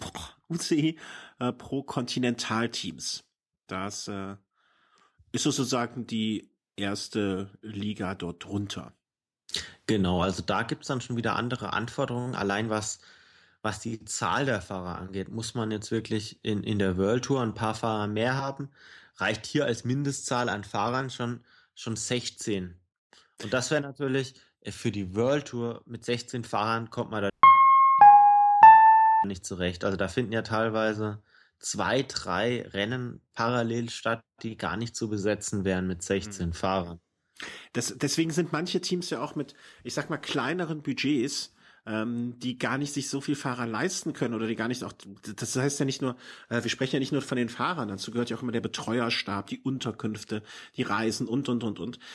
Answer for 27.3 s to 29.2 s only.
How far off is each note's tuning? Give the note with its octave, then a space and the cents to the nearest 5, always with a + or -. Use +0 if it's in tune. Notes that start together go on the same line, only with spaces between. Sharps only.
C6 +45
G#5 -20
A5 +10